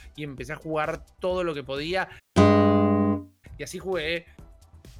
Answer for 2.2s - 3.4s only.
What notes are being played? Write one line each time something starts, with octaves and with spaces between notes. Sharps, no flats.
G2 G#3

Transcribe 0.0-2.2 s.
Y empecé a jugar todo lo que podía.